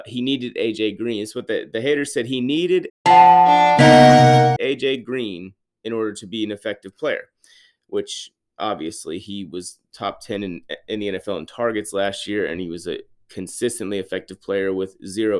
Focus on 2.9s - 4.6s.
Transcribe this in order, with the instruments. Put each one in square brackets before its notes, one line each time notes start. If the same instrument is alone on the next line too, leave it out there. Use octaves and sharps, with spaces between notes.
[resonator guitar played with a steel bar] F3 [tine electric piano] F#5 A5
[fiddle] D4
[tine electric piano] C#3 B3 B6 [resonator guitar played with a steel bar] A#3 D#4 [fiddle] A#4 F#5
[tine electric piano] C3